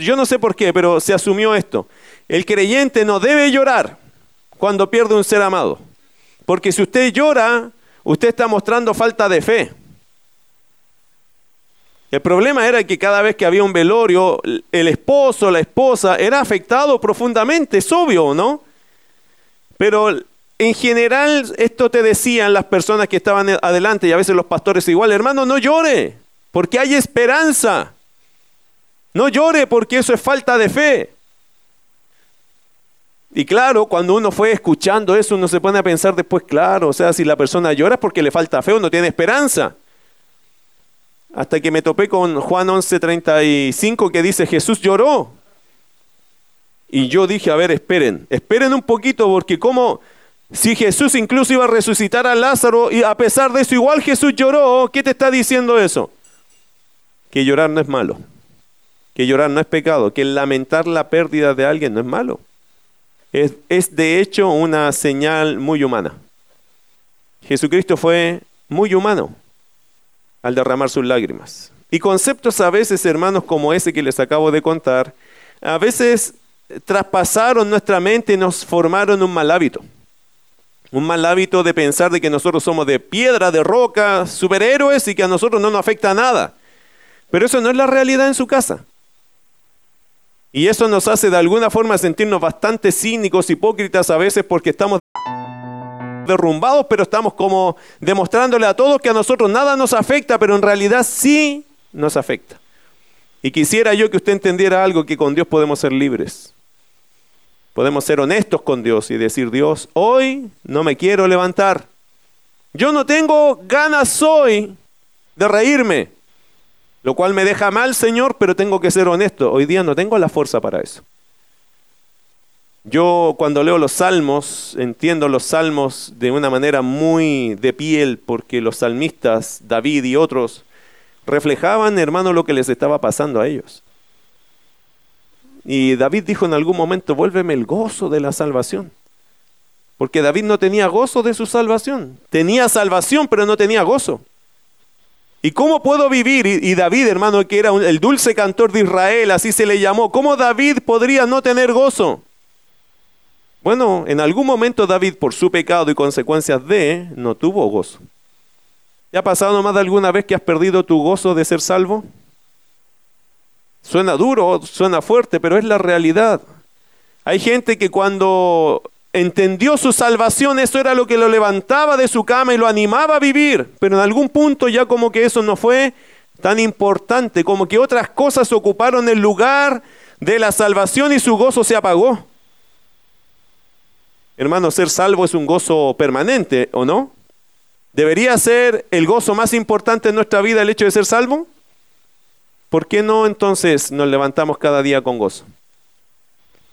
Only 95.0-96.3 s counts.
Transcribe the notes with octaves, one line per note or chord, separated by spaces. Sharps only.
B5
B2 A5
B2
B2
B2
B2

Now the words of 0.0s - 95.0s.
yo no sé por qué, pero se asumió esto. El creyente no debe llorar cuando pierde un ser amado. Porque si usted llora, usted está mostrando falta de fe. El problema era que cada vez que había un velorio, el esposo, la esposa, era afectado profundamente, es obvio, ¿no? Pero en general, esto te decían las personas que estaban adelante y a veces los pastores igual, hermano, no llore, porque hay esperanza. No llore porque eso es falta de fe. Y claro, cuando uno fue escuchando eso, uno se pone a pensar después, claro, o sea, si la persona llora es porque le falta fe o no tiene esperanza. Hasta que me topé con Juan 11:35 que dice, Jesús lloró. Y yo dije, a ver, esperen, esperen un poquito porque como si Jesús incluso iba a resucitar a Lázaro y a pesar de eso igual Jesús lloró, ¿qué te está diciendo eso? Que llorar no es malo, que llorar no es pecado, que lamentar la pérdida de alguien no es malo. Es, de hecho una señal muy humana. Jesucristo fue muy humano al derramar sus lágrimas. Y conceptos a veces, hermanos, como ese que les acabo de contar, a veces traspasaron nuestra mente y nos formaron un mal hábito un mal hábito de pensar de que nosotros somos de piedra, de roca, superhéroes y que a nosotros no nos afecta nada. Pero eso no es la realidad en su casa. Y eso nos hace de alguna forma sentirnos bastante cínicos, hipócritas a veces porque estamos